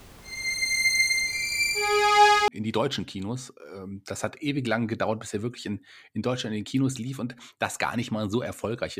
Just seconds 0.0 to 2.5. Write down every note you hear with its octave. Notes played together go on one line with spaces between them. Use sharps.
C7
D7
G#4